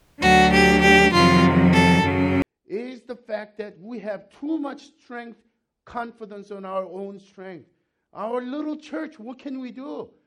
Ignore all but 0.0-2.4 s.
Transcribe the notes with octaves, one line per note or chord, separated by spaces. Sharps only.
D2 D3 F#3 F#4
G4
G4
F2 C3 D#3 F#3 F4
A4
F#2 C#3 F#3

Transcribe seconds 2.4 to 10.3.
is the fact that we have too much strength, confidence on our own strength. Our little church, what can we do?